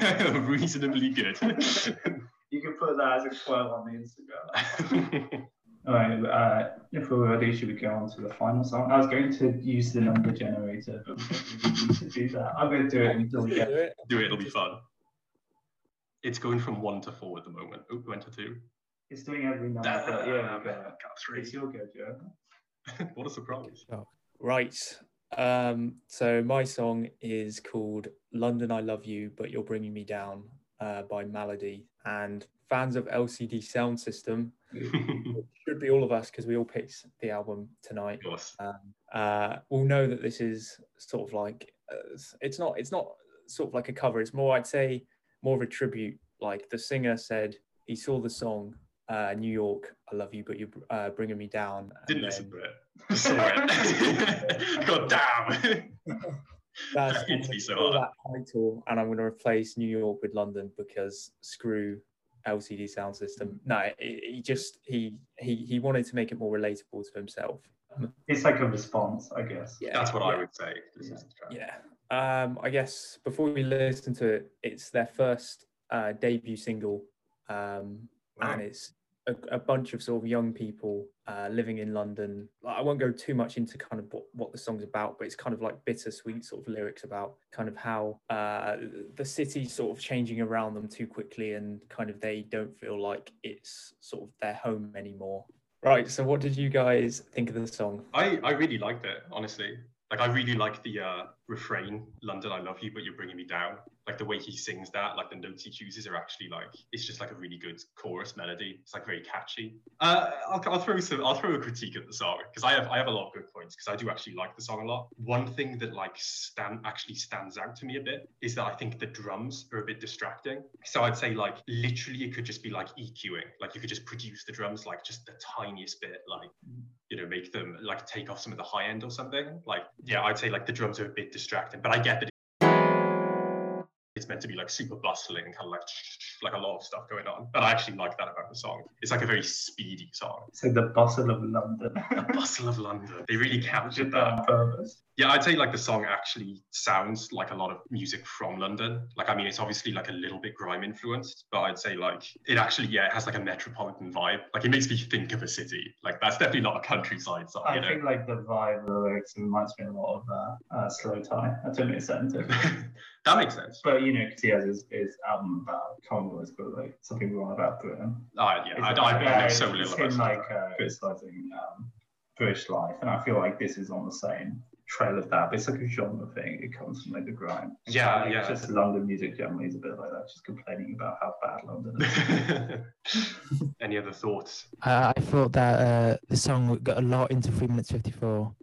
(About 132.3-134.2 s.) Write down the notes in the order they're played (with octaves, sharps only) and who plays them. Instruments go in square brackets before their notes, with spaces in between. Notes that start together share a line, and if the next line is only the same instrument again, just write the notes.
[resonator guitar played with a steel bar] E3 F#3 G#3 B3 C4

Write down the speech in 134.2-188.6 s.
it's meant to be like super bustling and kind of like like a lot of stuff going on. But I actually like that about the song. It's like a very speedy song. It's like the bustle of London. The bustle of London. They really captured that on purpose. Yeah, I'd say like the song actually sounds like a lot of music from London. Like, I mean, it's obviously like a little bit grime influenced, but I'd say like it actually, yeah, it has like a metropolitan vibe. Like, it makes me think of a city. Like, that's definitely not a countryside song, I you know. think like the vibe of the lyrics reminds me a lot of uh, uh, Slowthai. Took me a to. That makes sense. But you know, because he has his, his album about Congo, it's got like something wrong about Britain. Uh, yeah, I, It's I, like, I know uh, so it's little him about like uh, criticizing um, British life, and I feel like this is on the same trail of that. But it's like a genre thing. It comes from like the grime. And Yeah, like, yeah. Just London music generally is a bit like that, just complaining about how bad London is. Any other thoughts? I, I thought that uh, the song got a lot into three minutes fifty four.